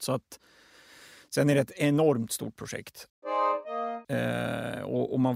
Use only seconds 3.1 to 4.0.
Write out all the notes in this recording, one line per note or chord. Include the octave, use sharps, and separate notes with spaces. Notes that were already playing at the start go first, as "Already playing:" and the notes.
D#4 G#4 C5 D5
A#3 D#5